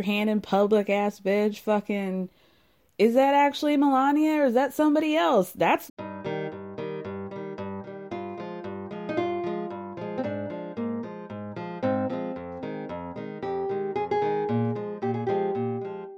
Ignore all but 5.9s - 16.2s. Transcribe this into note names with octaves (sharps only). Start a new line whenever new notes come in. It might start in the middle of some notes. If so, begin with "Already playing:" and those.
G2 D#4
D#3 G3
G2
D#3 G3
G2
D#3 G3
G2
D#3 G3
G2 F4
F3 G#3
G2
F3 G#3
D#4
G2 F4
F3 G#3
G2
F3 G#3
C4
G#2 D4
F3 G#3
G#2 A#3
F3 G#3
G#2
F3 G#3
G#2 C4
F3 G#3 C4
F2
D#3 G#3
F2
D#3 G#3
F2 G4
D#3 G#3
F2 G#4
G#4
D#3 G#3
A#2
F3 G#3
A#2 G4
G#4
F3 G#3 G4
A#2
F3 G#3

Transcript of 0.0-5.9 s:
hand in public ass bitch, fucking is that actually Melania or is that somebody else? That's